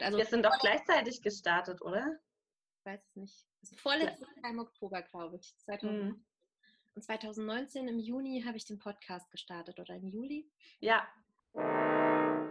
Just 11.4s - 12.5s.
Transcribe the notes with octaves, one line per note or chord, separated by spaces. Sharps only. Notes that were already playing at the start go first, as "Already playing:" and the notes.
B1 C3 D#3 A3 B3 D#4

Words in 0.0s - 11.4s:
Also, Wir sind doch gleichzeitig gestartet, oder? Ich weiß es nicht. Vorletztes Jahr im Oktober, glaube ich. 2000. Mhm. Und 2019 im Juni habe ich den Podcast gestartet oder im Juli. Ja.